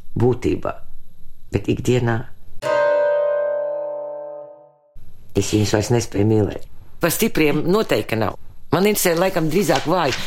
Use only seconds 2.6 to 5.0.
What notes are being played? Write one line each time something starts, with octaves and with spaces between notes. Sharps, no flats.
D3 D#4 B4 C5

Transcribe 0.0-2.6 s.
būtībā. Bet ikdienā